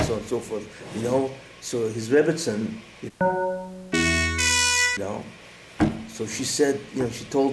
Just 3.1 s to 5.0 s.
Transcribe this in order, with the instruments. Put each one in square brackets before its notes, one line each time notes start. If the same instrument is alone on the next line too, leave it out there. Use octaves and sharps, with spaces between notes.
[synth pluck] F#3
[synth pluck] E2 [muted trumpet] F#4
[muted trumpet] B4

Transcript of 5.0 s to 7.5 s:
know, so she said, you know, she told